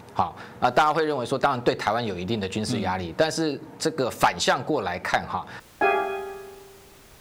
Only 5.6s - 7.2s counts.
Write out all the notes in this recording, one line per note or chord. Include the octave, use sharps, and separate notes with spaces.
G4 G#4 E5 F5 G#5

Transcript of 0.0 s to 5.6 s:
好啊，大家会认为说，当然对台湾有一定的军事压力，但是这个反向过来看哈，